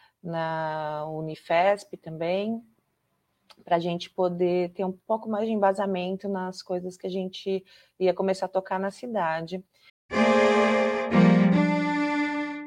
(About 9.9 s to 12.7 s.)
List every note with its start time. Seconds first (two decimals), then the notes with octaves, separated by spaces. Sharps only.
10.12 A3 A#3 G#4 C5 D5
11.11 F3 G3 G#3 A#3
11.53 D4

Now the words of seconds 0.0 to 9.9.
na Unifesp também, para a gente poder ter um pouco mais de embasamento nas coisas que a gente ia começar a tocar na cidade.